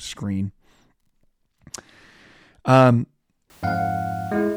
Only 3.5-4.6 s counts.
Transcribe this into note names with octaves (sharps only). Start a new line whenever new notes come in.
F2 G#2 F5 F#5
G#3 E4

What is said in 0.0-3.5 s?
screen. Um,